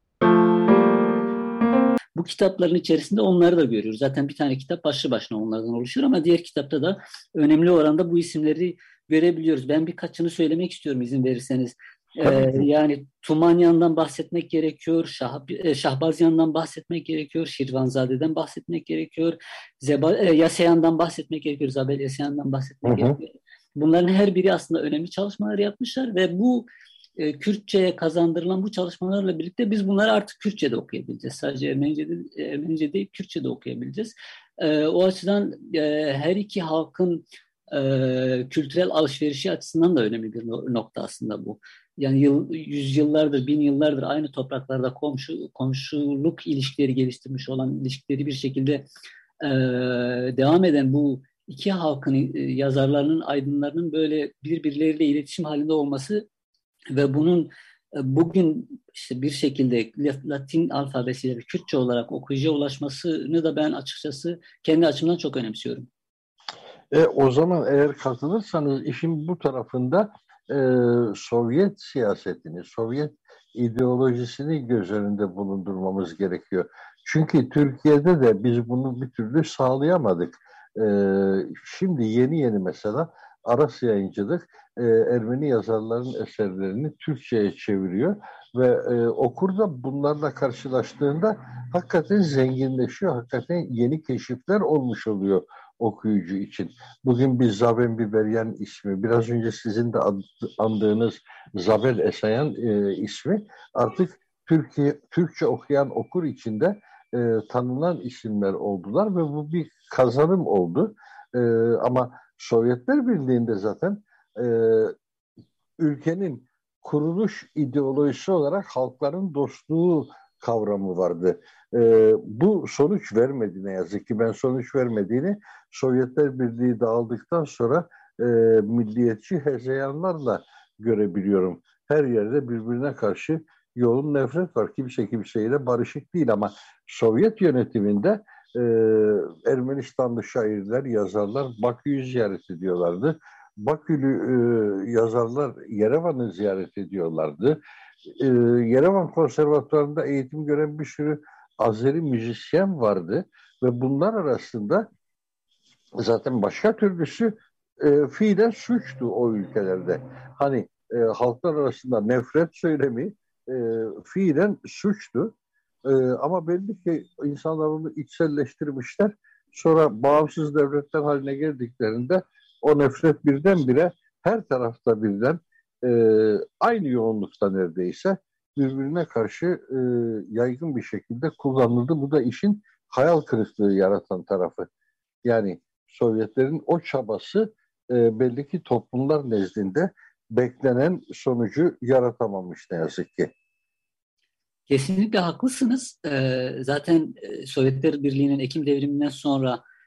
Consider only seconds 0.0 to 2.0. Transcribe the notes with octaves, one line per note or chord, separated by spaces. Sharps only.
F3 A3
G3 A#3
A#3
C4